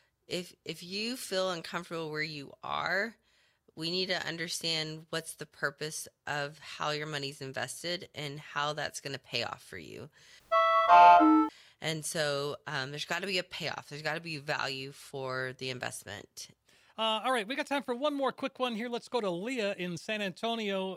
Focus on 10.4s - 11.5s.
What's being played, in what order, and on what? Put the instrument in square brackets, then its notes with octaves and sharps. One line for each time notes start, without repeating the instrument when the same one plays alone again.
[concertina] E5 [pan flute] C#6
[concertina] C5 D#5 F5 [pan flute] A5
[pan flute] D#4 [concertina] A4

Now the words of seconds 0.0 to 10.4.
if if you feel uncomfortable where you are we need to understand what's the purpose of how your money's invested and how that's going to pay off for you.